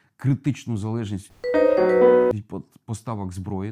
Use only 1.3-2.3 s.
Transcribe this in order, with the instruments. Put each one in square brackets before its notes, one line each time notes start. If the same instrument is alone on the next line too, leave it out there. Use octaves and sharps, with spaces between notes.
[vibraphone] B4
[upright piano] D#4 [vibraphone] C5
[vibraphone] C#5
[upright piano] F#3 [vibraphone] C5
[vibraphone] B4
[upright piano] B3